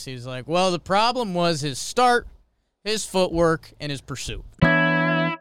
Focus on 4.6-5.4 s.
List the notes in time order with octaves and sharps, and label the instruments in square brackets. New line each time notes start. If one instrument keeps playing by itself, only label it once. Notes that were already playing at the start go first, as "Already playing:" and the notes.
[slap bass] E3 B3 D4 [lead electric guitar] E4 [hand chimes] C#5 E5 G#6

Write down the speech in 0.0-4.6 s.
He was like, well, the problem was his start, his footwork, and his pursuit.